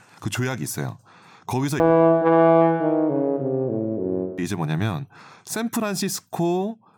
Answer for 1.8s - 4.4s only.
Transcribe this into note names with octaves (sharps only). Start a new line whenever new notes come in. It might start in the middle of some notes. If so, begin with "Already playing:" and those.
Already playing: E3
E3
D#3
C#3
C3
A2
F#2